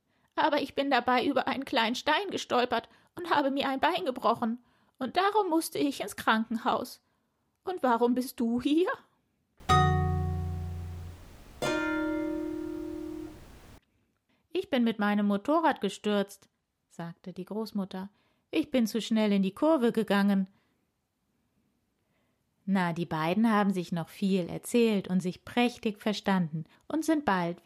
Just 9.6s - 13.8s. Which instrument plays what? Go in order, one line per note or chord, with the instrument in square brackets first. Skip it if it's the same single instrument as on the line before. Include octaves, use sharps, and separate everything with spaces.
[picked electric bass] F2 D3 [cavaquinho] F#4 D#6
[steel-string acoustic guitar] D#4 F4 D5 F5